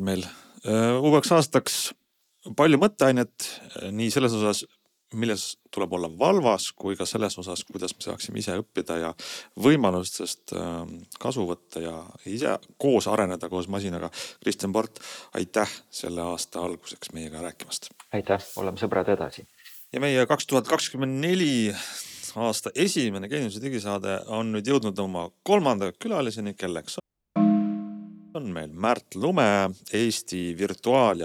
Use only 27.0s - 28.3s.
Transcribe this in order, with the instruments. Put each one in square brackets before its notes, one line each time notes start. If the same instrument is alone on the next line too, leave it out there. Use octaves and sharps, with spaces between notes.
[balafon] F3 G#3 D#4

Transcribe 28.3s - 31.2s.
on meil Märt Lume, Eesti Virtuaal-